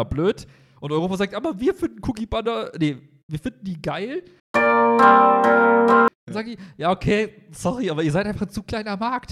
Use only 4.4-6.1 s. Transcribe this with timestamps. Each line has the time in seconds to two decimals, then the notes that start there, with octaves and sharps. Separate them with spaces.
4.54 A#2 D5
4.99 G3 C4
5.44 A#2
5.88 G3 C4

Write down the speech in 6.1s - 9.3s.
dann sage ich, ja, okay, sorry, aber ihr seid einfach zu kleiner Markt.